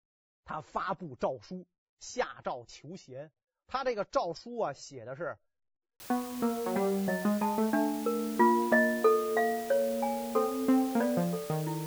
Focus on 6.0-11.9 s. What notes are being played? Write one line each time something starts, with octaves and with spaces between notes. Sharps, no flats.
B3 C#6
A#3 A#4
F#3
G3 F#5
F#3 D#5
G#3
G#3 A5
A3
A3 D4
A#4
A#3 F4
A#3 D#5
A4
F5
C#5
G#5
C4 A4
C4 G5
A#3
B3 D5
F3
A4
D#3
E4